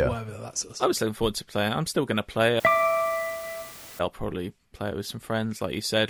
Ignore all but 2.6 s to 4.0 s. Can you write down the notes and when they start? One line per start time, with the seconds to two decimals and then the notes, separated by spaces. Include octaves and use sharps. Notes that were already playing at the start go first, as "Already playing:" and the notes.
2.65 E5 D6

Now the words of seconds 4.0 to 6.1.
I'll probably play it with some friends, like you said.